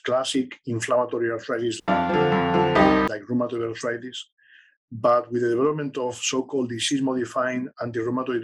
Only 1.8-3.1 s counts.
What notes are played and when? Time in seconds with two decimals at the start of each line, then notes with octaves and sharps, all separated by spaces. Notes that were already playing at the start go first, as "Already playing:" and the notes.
1.88 F2 D4 F4
2.09 D3 F3
2.32 F2
2.54 D3 F3
2.75 C2 D#4 G4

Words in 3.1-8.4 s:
like rheumatoid arthritis. But with the development of so called disease modifying anti rheumatoid